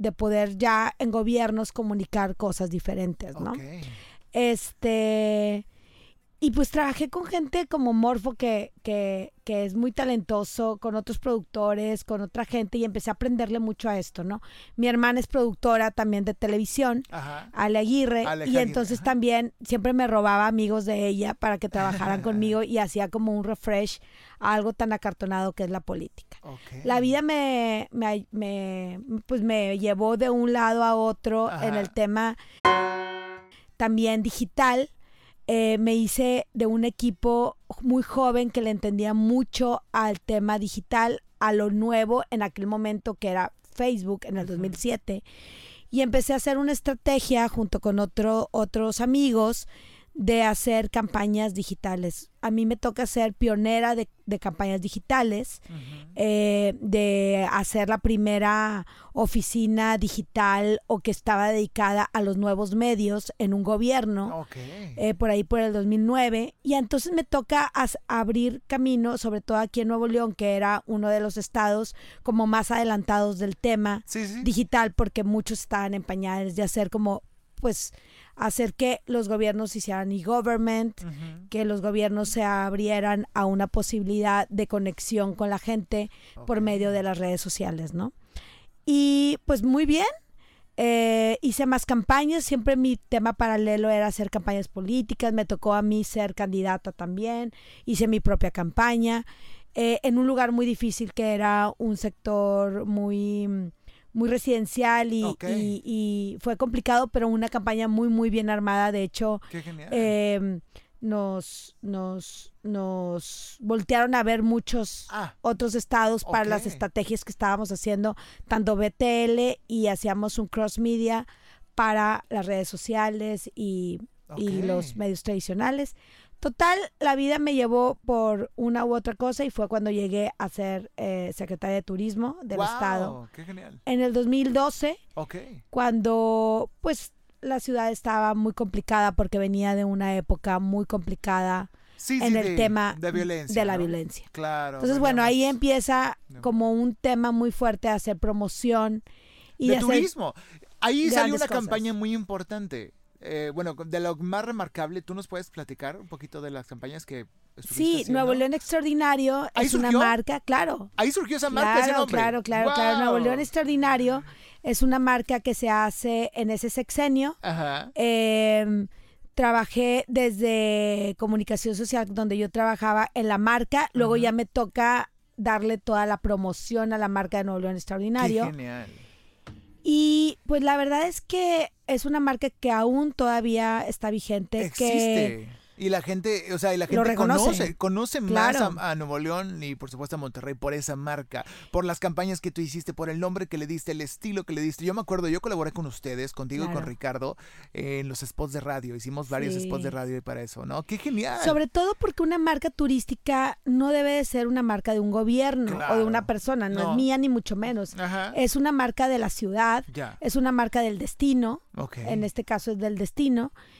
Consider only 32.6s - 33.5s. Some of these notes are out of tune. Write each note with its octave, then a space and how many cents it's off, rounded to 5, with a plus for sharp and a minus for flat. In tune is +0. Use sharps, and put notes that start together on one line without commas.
F#3 +25 F#4 -5 C6 +0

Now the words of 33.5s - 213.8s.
también digital eh, me hice de un equipo muy joven que le entendía mucho al tema digital, a lo nuevo en aquel momento que era Facebook en el 2007. Y empecé a hacer una estrategia junto con otro, otros amigos de hacer campañas digitales. A mí me toca ser pionera de, campañas digitales, eh, de hacer la primera oficina digital o que estaba dedicada a los nuevos medios en un gobierno, eh, por ahí por el 2009. Y entonces me toca abrir camino, sobre todo aquí en Nuevo León, que era uno de los estados como más adelantados del tema digital, porque muchos estaban en pañales de hacer como pues hacer que los gobiernos hicieran e-government, que los gobiernos se abrieran a una posibilidad de conexión con la gente por medio de las redes sociales, ¿no? Y pues muy bien, eh, hice más campañas, siempre mi tema paralelo era hacer campañas políticas, me tocó a mí ser candidata también, hice mi propia campaña, eh, en un lugar muy difícil que era un sector muy muy residencial y, fue complicado, pero una campaña muy, muy bien armada. De hecho, em, nos, nos, nos voltearon a ver muchos ah, otros estados para las estrategias que estábamos haciendo, tanto BTL y hacíamos un cross media para las redes sociales y, y los medios tradicionales. Total, la vida me llevó por una u otra cosa y fue cuando llegué a ser eh, secretaria de turismo del wow, estado. ¡Qué genial! En el 2012, cuando pues la ciudad estaba muy complicada porque venía de una época muy complicada en el tema de, violencia, de la violencia. Claro. Entonces, bueno, ahí empieza como un tema muy fuerte a hacer promoción. Y de, turismo. Ahí salió una campaña muy importante eh, bueno, de lo más remarcable, ¿tú nos puedes platicar un poquito de las campañas que Sí, Nuevo León Extraordinario es una marca, claro. Ahí surgió esa marca, claro, ese Claro, claro, claro. Nuevo León Extraordinario es una marca que se hace en ese sexenio. Ajá. Em, trabajé desde comunicación social, donde yo trabajaba en la marca. Luego ya me toca darle toda la promoción a la marca de Nuevo León Extraordinario. Qué genial. Y pues la verdad es que es una marca que aún todavía está vigente. Existe. Y la gente, o sea, y la gente conoce, conoce más a, Nuevo León y por supuesto a Monterrey por esa marca, por las campañas que tú hiciste, por el nombre que le diste, el estilo que le diste. Yo me acuerdo, yo colaboré con ustedes, contigo y con Ricardo, en los spots de radio. Hicimos varios spots de radio para eso, ¿no? ¡Qué genial! Sobre todo porque una marca turística no debe de ser una marca de un gobierno o de una persona, no, es mía ni mucho menos. Es una marca de la ciudad, es una marca del destino, en este caso es del destino.